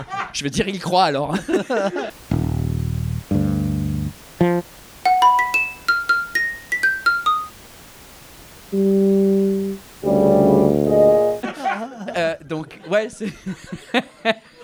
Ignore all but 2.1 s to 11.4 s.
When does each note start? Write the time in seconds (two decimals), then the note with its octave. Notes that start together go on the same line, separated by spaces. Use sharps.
2.31 D#1
3.31 D2 G2
4.41 F3
5.05 F#5
5.22 B5
5.39 B6
5.54 E7
5.88 F6
6.09 F6
6.35 A#6
6.72 B6
6.83 G6
7.06 F6
7.26 D#6
8.73 G3
10.04 D2 C#3 G3
10.86 A#2 G#4 D#5